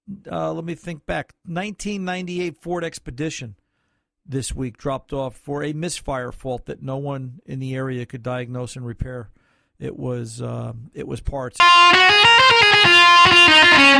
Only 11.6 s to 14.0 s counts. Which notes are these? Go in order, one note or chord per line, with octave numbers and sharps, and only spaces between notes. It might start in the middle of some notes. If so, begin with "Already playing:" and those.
Already playing: F4
F#4
G#4
A#4
C5
A#4
G#4
G#4
F4
F#4
F4
D#4
F4
D#4
C#4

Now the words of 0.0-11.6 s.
uh, let me think back 1998 Ford Expedition this week dropped off for a misfire fault that no one in the area could diagnose and repair. It was uh, it was parts.